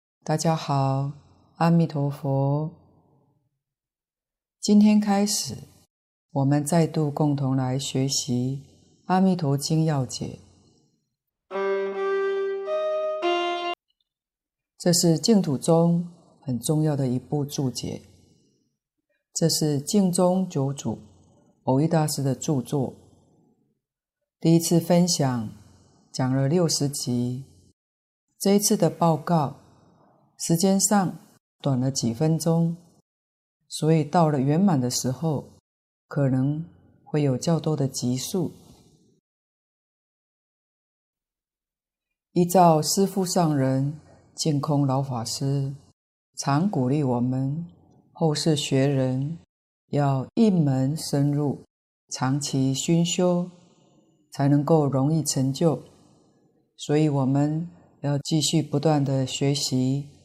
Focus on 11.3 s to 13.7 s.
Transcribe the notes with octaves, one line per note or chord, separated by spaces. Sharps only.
G3
G4
D#5
F4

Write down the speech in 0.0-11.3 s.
大家好，阿弥陀佛。今天开始，我们再度共同来学习《阿弥陀经要解》，